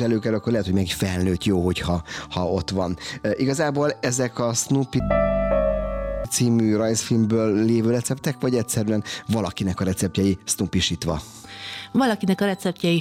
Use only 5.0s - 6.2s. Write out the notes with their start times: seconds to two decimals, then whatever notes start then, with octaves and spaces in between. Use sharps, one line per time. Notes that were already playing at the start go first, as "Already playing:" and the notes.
Already playing: G1 F2 D3 G3 B3 E5
5.10 D5 E5
5.51 C#5 D#5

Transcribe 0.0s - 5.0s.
elő akkor lehet, hogy meg felnőtt jó, hogyha ha ott van. E, igazából ezek a Snoopy